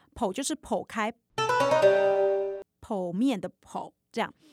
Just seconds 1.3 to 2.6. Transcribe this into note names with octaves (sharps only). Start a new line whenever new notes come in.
A4
B4
C#4
D#4
G3